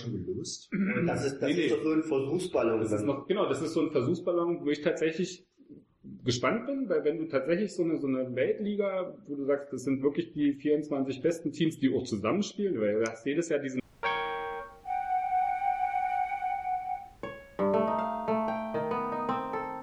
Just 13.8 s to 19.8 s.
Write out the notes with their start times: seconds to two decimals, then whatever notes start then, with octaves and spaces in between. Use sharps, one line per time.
14.03 A#4 C#5 G5 C#6 G6
14.85 F#5 G5
17.23 C#5
17.59 G2
17.73 A3
17.87 D#4
17.99 F5
18.28 A3
18.48 G5
18.74 D#3
18.91 B3
19.12 D#4
19.29 C4
19.53 A4